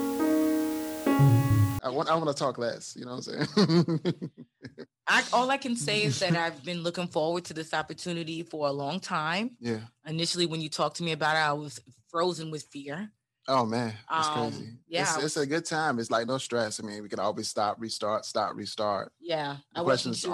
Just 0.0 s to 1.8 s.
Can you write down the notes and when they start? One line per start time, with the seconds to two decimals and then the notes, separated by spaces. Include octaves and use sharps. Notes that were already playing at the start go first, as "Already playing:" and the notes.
Already playing: A#3 C#4
0.19 D#4
1.06 C#4
1.19 C#3
1.29 A#2
1.50 G#2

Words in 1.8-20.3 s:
I want, I want to talk less. You know what I'm saying? I, all I can say is that I've been looking forward to this opportunity for a long time. Yeah. Initially, when you talked to me about it, I was frozen with fear. Oh man, that's um, crazy. Yeah, it's, it's, a good time. It's like no stress. I mean, we can always stop, restart, stop, restart. Yeah, the questions sure.